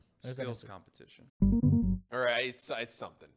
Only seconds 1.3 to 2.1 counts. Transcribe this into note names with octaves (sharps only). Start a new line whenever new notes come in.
G1 G3
A#3
G2 D3 B3
A#3
G1 F#3